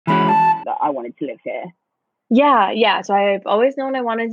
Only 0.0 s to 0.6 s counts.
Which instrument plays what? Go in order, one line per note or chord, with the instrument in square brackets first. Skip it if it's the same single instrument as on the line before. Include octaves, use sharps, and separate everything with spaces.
[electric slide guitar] E3 G#3 C#4 F#4 [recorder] B5
[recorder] A5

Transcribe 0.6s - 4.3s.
that I wanted to live here. Yeah, yeah. So I've always known I wanted